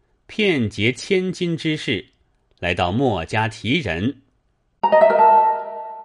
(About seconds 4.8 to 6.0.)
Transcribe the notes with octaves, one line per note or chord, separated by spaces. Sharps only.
A#5
D#5
E5
A#4
A5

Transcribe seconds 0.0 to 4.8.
骗劫千金之事，来到莫家提人。